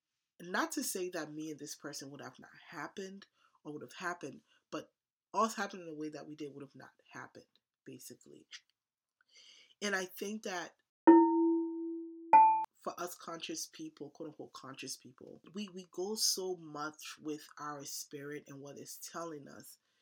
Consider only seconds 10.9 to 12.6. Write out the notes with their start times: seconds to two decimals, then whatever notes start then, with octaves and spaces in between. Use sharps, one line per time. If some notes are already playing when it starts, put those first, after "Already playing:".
11.07 E4
12.33 A5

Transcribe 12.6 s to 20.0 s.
for us conscious people, quote unquote conscious people, we, we go so much with our spirit and what it's telling us